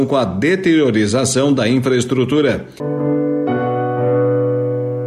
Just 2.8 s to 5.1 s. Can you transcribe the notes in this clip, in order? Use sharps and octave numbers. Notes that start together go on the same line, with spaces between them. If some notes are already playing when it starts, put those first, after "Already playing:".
Already playing: D3 B3 D4 D5
D3 B3 D4
B2 B3 D4 F#4 F#5
B2 B3 D4